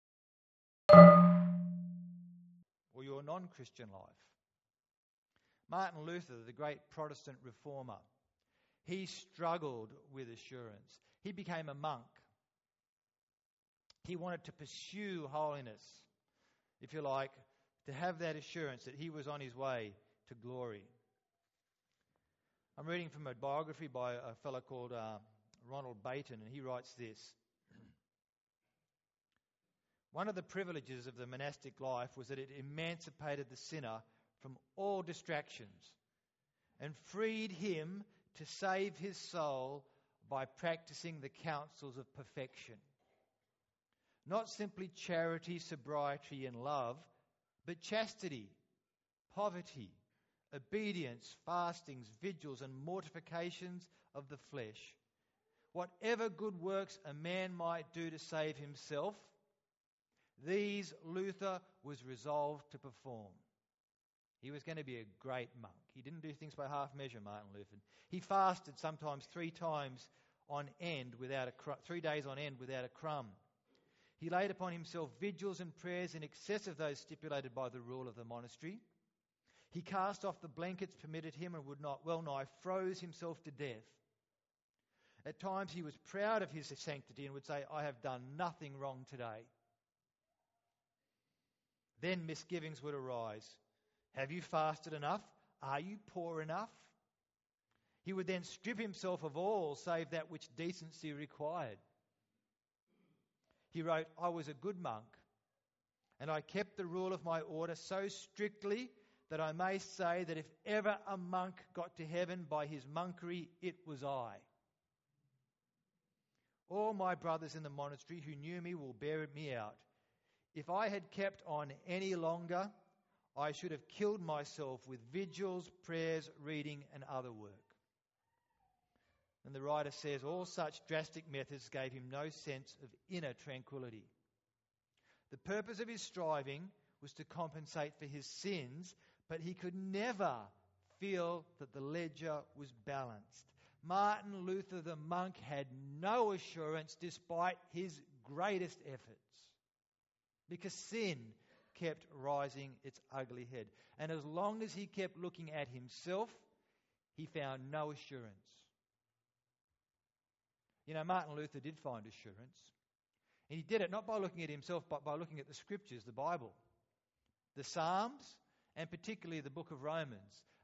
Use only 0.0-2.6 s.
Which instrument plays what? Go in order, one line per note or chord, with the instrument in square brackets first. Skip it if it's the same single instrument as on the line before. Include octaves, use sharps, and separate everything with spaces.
[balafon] F3 D5